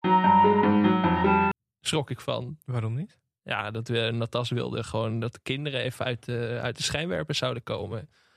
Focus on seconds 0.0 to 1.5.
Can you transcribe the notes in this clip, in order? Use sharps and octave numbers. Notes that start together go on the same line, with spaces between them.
F#3 A#5
G2
G#3
G#2
F#3
F2
A#5
G3 A5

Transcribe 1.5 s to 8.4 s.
Schrok ik van. Waarom niet? Ja, dat we Natas wilde gewoon dat de kinderen even uit de, uit de schijnwerpers zouden komen.